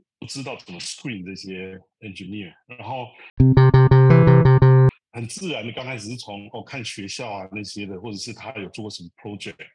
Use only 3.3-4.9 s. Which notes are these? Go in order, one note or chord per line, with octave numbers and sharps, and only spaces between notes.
C3
C3
C3
C3
E3
C3
C3
C3